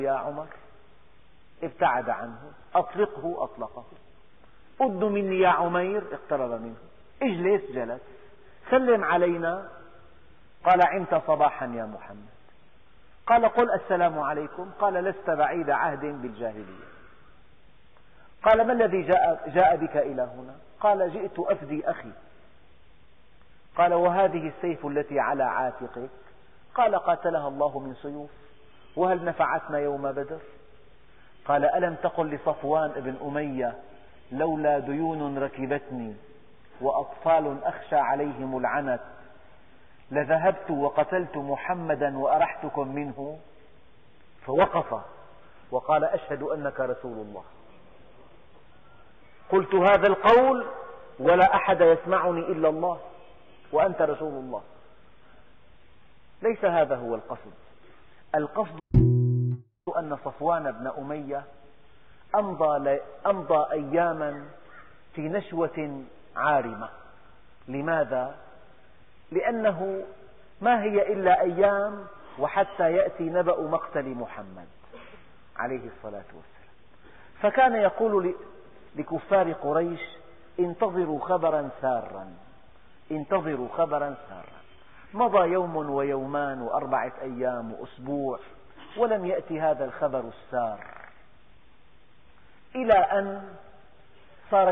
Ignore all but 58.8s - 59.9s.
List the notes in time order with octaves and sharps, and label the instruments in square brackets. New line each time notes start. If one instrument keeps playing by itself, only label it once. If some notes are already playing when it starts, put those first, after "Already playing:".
[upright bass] B2 E4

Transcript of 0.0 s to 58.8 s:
يا عمر. ابتعد عنه. أطلقه أطلقه. أد مني يا عمير اقترب منه. اجلس جلس. سلم علينا. قال عمت صباحا يا محمد. قال قل السلام عليكم. قال لست بعيد عهد بالجاهلية. قال ما الذي جاء, جاء بك إلى هنا؟ قال جئت أفدي أخي. قال وهذه السيف التي على عاتقك؟ قال قاتلها الله من سيوف. وهل نفعتنا يوم بدر؟ قال ألم تقل لصفوان بن أمية لولا ديون ركبتني وأطفال أخشى عليهم العنت لذهبت وقتلت محمدا وأرحتكم منه فوقف وقال أشهد أنك رسول الله. قلت هذا القول ولا أحد يسمعني إلا الله وأنت رسول الله. ليس هذا هو القصد. القصد